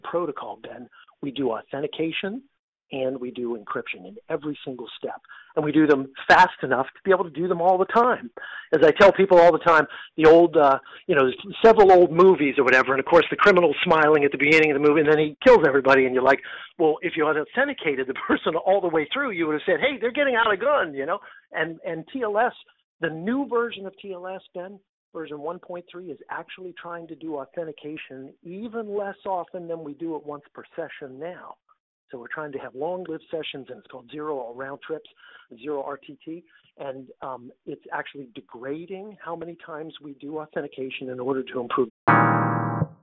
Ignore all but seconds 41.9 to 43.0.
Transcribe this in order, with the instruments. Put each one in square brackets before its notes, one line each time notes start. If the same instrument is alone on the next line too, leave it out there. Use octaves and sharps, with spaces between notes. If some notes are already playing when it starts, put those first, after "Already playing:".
[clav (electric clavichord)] A#2 D#3 E3 G3 G#3 C#4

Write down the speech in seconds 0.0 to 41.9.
protocol, Ben, we do authentication and we do encryption in every single step. And we do them fast enough to be able to do them all the time. As I tell people all the time, the old, uh, you know, several old movies or whatever, and of course the criminal's smiling at the beginning of the movie and then he kills everybody and you're like, well, if you had authenticated the person all the way through, you would have said, hey, they're getting out a gun, you know? And, and TLS, the new version of TLS, Ben, version 1.3 is actually trying to do authentication even less often than we do it once per session now. So we're trying to have long-lived sessions, and it's called zero round trips, zero RTT, and um, it's actually degrading how many times we do authentication in order to improve